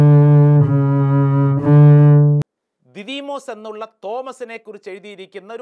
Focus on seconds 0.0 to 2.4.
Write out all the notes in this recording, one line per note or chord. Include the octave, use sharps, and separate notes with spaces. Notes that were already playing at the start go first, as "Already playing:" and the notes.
Already playing: D3
C#3
D3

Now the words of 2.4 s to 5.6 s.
ദിദീമോസ് എന്നുള്ള തോമസിനെ കുറിച്ച് എഴുതിയിരിക്കുന്ന ഒരു